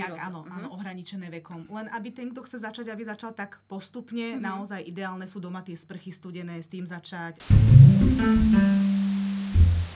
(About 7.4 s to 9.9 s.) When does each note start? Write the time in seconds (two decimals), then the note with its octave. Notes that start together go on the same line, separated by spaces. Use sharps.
7.50 A2
7.68 C3
7.85 G3
8.01 C4
8.19 A3
8.36 A3
8.53 G3
9.54 F2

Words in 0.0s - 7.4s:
áno, uh-huh. áno, ohraničené vekom. Len aby ten, kto chce začať, aby začal tak postupne, uh-huh. naozaj ideálne sú doma tie sprchy studené, s tým začať.